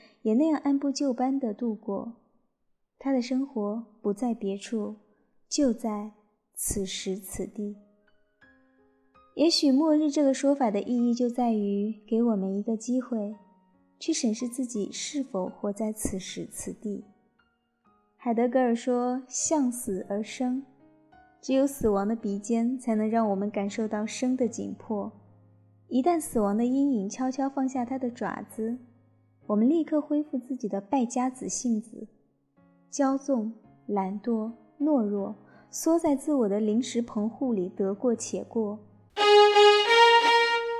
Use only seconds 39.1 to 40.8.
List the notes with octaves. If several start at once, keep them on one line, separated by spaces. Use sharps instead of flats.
G#4
G#4
A#4
A#4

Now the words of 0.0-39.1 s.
也那样按部就班地度过？他的生活不在别处，就在此时此地。也许“末日”这个说法的意义就在于给我们一个机会。去审视自己是否活在此时此地。海德格尔说：“向死而生，只有死亡的鼻尖才能让我们感受到生的紧迫。一旦死亡的阴影悄悄放下它的爪子，我们立刻恢复自己的败家子性子，骄纵、懒惰、懦弱，缩在自我的临时棚户里得过且过。”